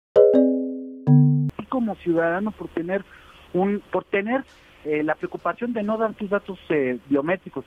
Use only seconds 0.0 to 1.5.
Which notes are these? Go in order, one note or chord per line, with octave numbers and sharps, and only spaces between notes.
G#4 B4 C#5 D#5
C4 D5
D3 B3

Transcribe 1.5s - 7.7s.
ti como ciudadano por tener un, por tener eh, la preocupación de no dar tus datos eh, biométricos